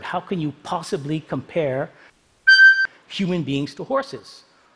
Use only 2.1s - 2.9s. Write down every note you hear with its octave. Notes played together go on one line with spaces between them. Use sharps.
G6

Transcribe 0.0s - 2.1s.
How can you possibly compare